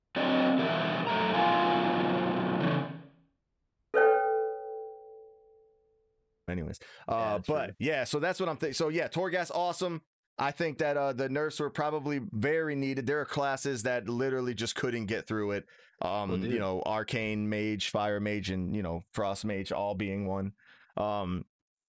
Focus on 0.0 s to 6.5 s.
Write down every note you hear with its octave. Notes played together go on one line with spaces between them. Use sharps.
F#3 C4 D5 D#5
B2 E3 G4 A#4 E5
F#2 A3 A#4 A#5
F#2 B2 D#3 F4 F5 G#5
C#3 E3
A4 B4 C#5 G5